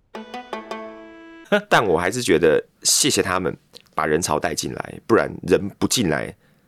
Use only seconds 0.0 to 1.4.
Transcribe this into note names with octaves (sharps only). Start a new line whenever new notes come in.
A3 B4
B3
A3 E4
A3